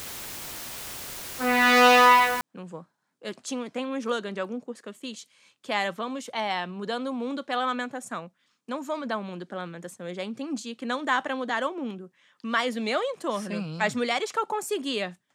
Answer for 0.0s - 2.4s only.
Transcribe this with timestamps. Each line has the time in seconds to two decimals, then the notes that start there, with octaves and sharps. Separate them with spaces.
1.41 B3